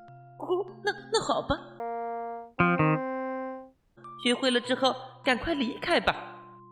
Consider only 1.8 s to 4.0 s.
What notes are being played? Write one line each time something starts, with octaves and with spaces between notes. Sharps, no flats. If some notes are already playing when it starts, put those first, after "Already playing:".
Already playing: A#3
F3 C4
D#3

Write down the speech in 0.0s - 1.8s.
呼，那那好吧，